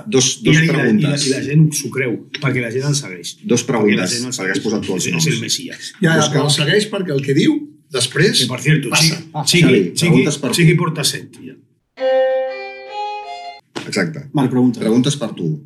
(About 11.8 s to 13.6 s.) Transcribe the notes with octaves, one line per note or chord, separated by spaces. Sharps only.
C4
G4
G#4
F5